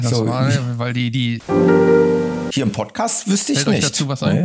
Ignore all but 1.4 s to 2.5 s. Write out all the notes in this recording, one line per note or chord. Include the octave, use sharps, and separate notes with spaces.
G1 G2 F3 G4
A#4
A#4